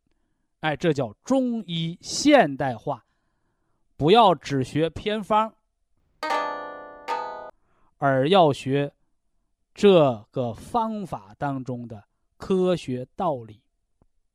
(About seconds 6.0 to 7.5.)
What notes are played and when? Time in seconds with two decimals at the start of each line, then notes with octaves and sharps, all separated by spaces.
6.23 D#4
6.30 C3 F3 G#3 B3 C4 D4
7.08 C3 F3 G#3 B3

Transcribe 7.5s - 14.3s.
而要学这个方法当中的科学道理。